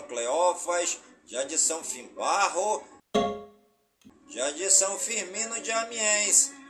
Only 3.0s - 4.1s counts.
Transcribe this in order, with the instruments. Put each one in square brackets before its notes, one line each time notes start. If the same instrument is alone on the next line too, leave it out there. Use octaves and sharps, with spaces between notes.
[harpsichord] G#3 C#5 F5